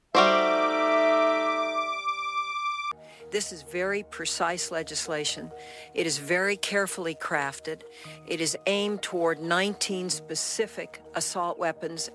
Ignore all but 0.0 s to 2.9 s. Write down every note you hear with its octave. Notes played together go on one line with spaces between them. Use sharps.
G3 A3 D#4 F#4 C5 E5 D6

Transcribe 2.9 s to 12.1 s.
This is very precise legislation. It is very carefully crafted. It is aimed toward 19 specific assault weapons